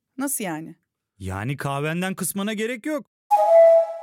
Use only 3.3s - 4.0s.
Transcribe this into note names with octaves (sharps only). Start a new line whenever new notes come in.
G#5
D#5
E5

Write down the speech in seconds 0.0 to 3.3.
Nasıl yani? Yani kahvenden kısmına gerek yok.